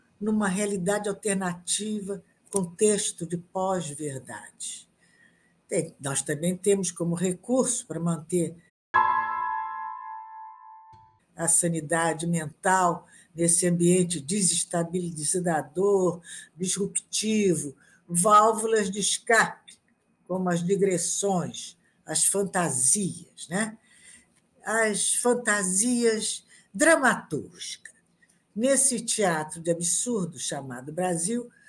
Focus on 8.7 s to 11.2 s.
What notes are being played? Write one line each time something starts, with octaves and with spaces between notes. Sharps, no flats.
A5 B5 C6 E6 G#6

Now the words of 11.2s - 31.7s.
a sanidade mental nesse ambiente desestabilizador, disruptivo, válvulas de escape, como as digressões, as fantasias, né? as fantasias dramatúrgicas. Nesse teatro de absurdo chamado Brasil,